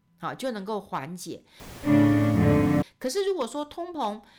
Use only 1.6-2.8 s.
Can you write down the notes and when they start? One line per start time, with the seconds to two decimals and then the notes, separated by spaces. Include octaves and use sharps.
1.83 A2 C#3 D4
2.32 F2 G#2 D3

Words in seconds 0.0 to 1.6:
好，就能够缓解。